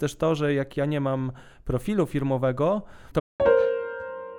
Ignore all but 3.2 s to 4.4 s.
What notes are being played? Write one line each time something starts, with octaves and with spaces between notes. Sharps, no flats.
C#5
A#4 C5